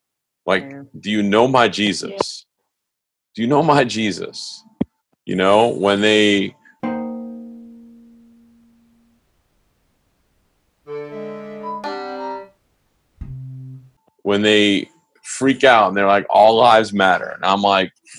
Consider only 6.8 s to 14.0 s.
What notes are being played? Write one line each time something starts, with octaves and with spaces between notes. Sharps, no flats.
A#3 D#4 C5 F#5 G5 C6
D3 A4
G#3 E5
B5
C3 G3 D4 F#5
C4
A#5
C3